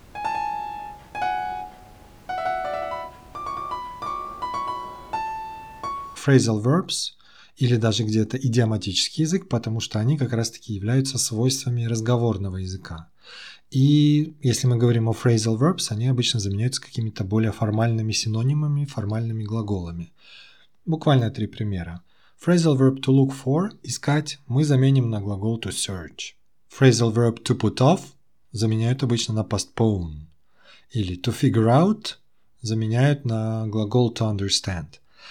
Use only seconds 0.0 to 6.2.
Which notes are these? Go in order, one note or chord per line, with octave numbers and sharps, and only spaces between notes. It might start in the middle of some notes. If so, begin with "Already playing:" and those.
G#5
A5
G#5
G#5
F#5
F#5
E5
F#5
D5
E5
F#5
B5
D6
C#6
D6
B5
D6
C#6
B5
C#6
B5
A5
C#6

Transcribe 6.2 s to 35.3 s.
phrasal verbs, или даже где-то идиоматический язык, потому что они как раз-таки являются свойствами разговорного языка. И если мы говорим о phrasal verbs, они обычно заменяются какими-то более формальными синонимами, формальными глаголами. Буквально три примера. Phrasal verb to look for– искать мы заменим на глагол to search. Phrasal verb to put off заменяют обычно на postpone. Или to figure out заменяют на глагол to understand.